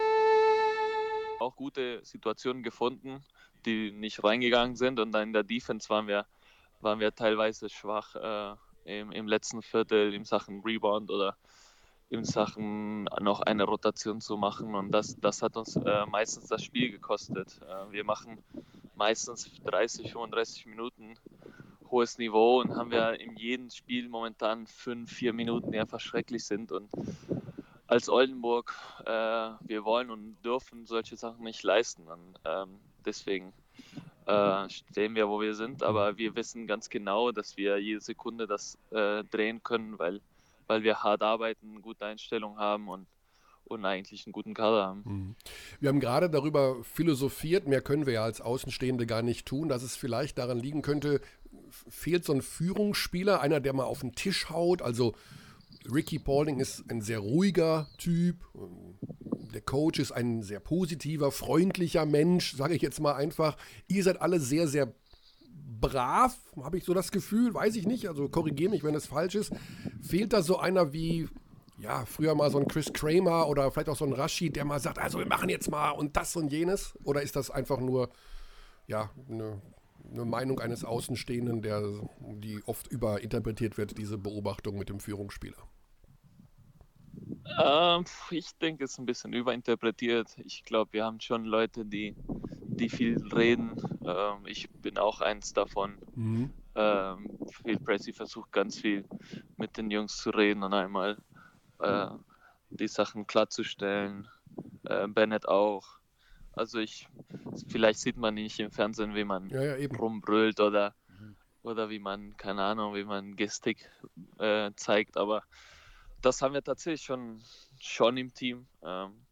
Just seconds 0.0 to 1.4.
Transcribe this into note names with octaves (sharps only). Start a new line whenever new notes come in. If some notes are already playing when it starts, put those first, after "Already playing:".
Already playing: A4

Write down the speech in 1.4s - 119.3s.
auch gute Situationen gefunden, die nicht reingegangen sind. Und dann in der Defense waren wir, waren wir teilweise schwach äh, im, im letzten Viertel in Sachen Rebound oder in Sachen noch eine Rotation zu machen. Und das, das hat uns äh, meistens das Spiel gekostet. Äh, wir machen meistens 30, 35 Minuten hohes Niveau und haben wir in jedem Spiel momentan fünf, vier Minuten, die einfach schrecklich sind. Und als Oldenburg, äh, wir wollen und dürfen solche Sachen nicht leisten. Und ähm, deswegen äh, stehen wir, wo wir sind. Aber wir wissen ganz genau, dass wir jede Sekunde das äh, drehen können, weil, weil wir hart arbeiten, gute Einstellung haben und und eigentlich einen guten Kader haben. Mhm. Wir haben gerade darüber philosophiert, mehr können wir ja als Außenstehende gar nicht tun, dass es vielleicht daran liegen könnte, fehlt so ein Führungsspieler, einer, der mal auf den Tisch haut. Also Ricky Paulding ist ein sehr ruhiger Typ. Der Coach ist ein sehr positiver, freundlicher Mensch, sage ich jetzt mal einfach. Ihr seid alle sehr, sehr brav, habe ich so das Gefühl, weiß ich nicht, also korrigiere mich, wenn es falsch ist. Fehlt da so einer wie ja, früher mal so ein Chris Kramer oder vielleicht auch so ein Rashid, der mal sagt, also wir machen jetzt mal und das und jenes? Oder ist das einfach nur, ja, eine, eine Meinung eines Außenstehenden, der, die oft überinterpretiert wird, diese Beobachtung mit dem Führungsspieler? Ähm, ich denke, es ist ein bisschen überinterpretiert. Ich glaube, wir haben schon Leute, die, die viel reden. Ähm, ich bin auch eins davon. Mhm. Ähm, Phil Pressey versucht ganz viel mit den Jungs zu reden und einmal äh, die Sachen klarzustellen. Äh, Bennett auch. Also ich, vielleicht sieht man nicht im Fernsehen, wie man ja, ja, rumbrüllt oder, mhm. oder wie man, keine Ahnung, wie man Gestik äh, zeigt, aber das haben wir tatsächlich schon, schon im Team. Ähm,